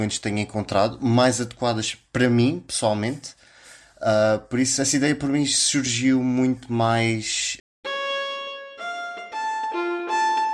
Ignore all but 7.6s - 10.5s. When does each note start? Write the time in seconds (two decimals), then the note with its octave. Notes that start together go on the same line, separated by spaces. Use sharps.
7.85 C#5
8.79 F5
9.32 A5
9.74 F4
10.09 A5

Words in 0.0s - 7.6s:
menos tenho encontrado, mais adequadas para mim, pessoalmente. Uh, por isso, essa ideia por mim surgiu muito mais.